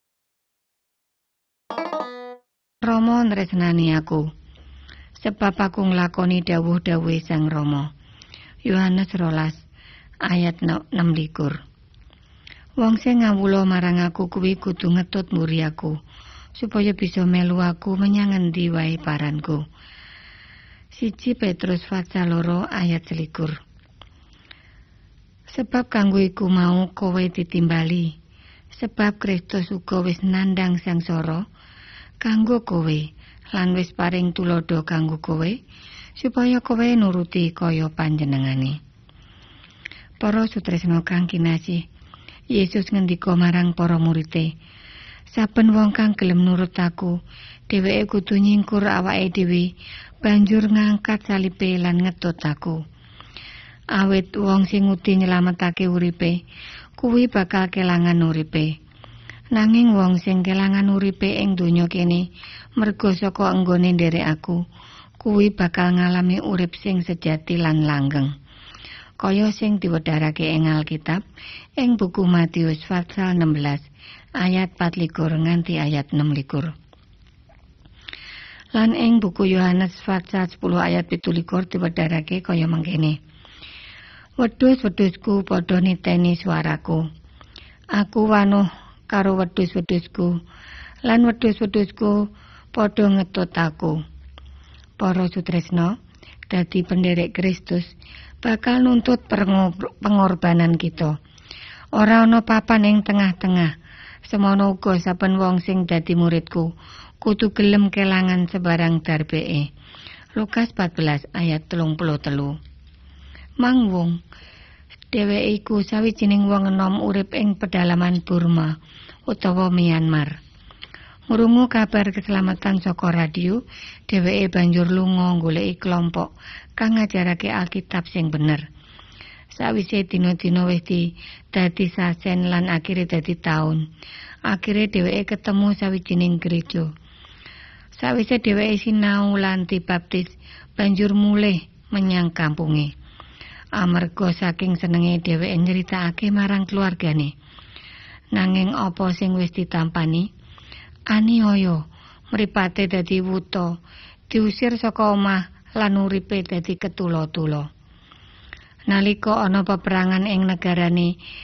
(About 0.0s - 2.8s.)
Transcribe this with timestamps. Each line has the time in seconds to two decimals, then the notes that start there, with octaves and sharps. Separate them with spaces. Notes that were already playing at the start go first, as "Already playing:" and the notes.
1.70 A#3
1.78 E4
1.85 F4
1.93 D#4
2.00 B3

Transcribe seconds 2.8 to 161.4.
Rama nresnani aku. Sebab aku nglakoni dawuh-dawuh Sang Rama. Yohanes 12 ayat 6 likur. Wong sing ngawula marang aku kuwi kudu ngetut muri aku supaya bisa melu aku menyang endi wae paranku. Siji Petrus pasal loro ayat selikur. Sebab kanggo iku mau kowe ditimbali, sebab Kristus uga wis nandang sangsara kanggo kowe lan wis paring tulodo kanggo kowe supaya kowe nuruti kaya panjenengane. Para sutresna kang kinasih, Yesus ngendika marang para murid Saben wong kang gelem nurut aku, dheweke kudu nyingkur awake dhewe banjur ngangkat salipe lan ngetut aku. Awit wong sing ngudi nyelametake uripe, kuwi bakal kelangan uripe. Nanging wong sing kelangan uripe ing donya kene, mergo saka enggone nderek aku, kuwi bakal ngalami urip sing sejati lan langgeng. Kaya sing diwedharake ing Alkitab ing buku Matius pasal 16 ayat 24 nganti ayat 26. Lan ing buku Yohanes pasal 10 ayat 17 diwedharake kaya mangkene. Wedhus-wedhusku padha niteni swaraku. Aku wanuh karo wedhus-wedhusku lan wedhus-wedhusku padha ngetut aku. Para sutresna, dadi penderek Kristus bakal nuntut pengorbanan kita. Ora ana papan ing tengah-tengah. Semono uga saben wong sing dadi muridku kudu gelem kelangan sebarang darbee. Lukas 14 ayat 33. Mangwung dheweke iku sawijining wong enom urip ing pedalaman Burma utawa Myanmar. Ngrungu kabar keselamatan saka radio, dheweke banjur lunga goleki kelompok kang ngajarake Alkitab sing bener. Sawise dina-dina wis dadi sasen lan akhire dadi taun. Akhire dheweke ketemu sawijining gereja. Sawise dheweke sinau lan dibaptis, banjur mulih menyang kampunge. Amarga saking senenge dheweke nyritakake marang keluargane. Nanging apa sing wis ditampani? Aniaya mripate dadi wuta, diusir saka omah lan uripe dadi ketula-tula. Nalika ana peperangan ing negarane,